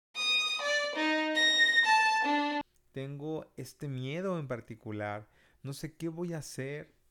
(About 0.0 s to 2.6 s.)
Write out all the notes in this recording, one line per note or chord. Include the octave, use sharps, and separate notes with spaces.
D#6
D5
D#4
A#6
A5
D4